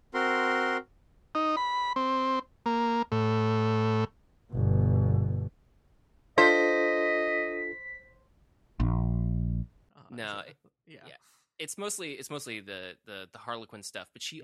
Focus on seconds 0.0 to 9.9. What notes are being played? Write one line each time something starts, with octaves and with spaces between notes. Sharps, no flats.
C4 F#4 A#4 C6
D#4
B5
C4
A#3
A2
G1 B2
D4 F4 A4 C5 D#5 B6
A#1